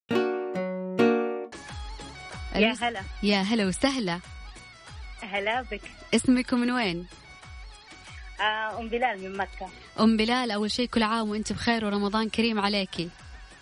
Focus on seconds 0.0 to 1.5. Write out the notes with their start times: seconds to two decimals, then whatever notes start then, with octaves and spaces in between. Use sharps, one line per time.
0.11 A#3 D4 F#4
0.55 F#3
0.99 A#3 D4 F#4